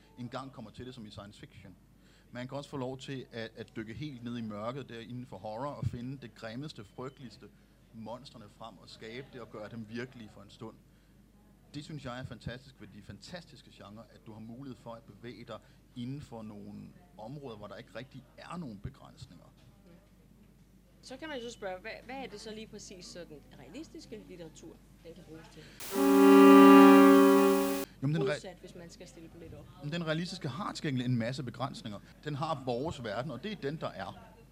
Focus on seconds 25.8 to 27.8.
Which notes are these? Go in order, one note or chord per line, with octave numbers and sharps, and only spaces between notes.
G3 C#4